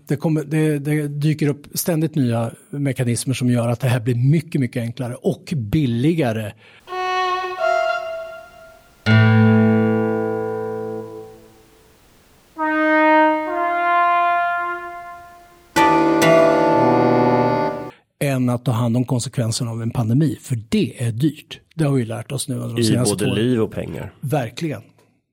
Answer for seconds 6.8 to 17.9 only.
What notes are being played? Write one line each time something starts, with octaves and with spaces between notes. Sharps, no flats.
F#4
E5 F5
A2 E3
D#4
F4
D#2 D4 E4 B4 D5 D#5 A5
E3 B4 F5
B2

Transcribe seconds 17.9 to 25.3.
än att ta hand om konsekvenserna av en pandemi. För det är dyrt. Det har vi lärt oss nu under de I senaste både åren. liv och pengar. Verkligen.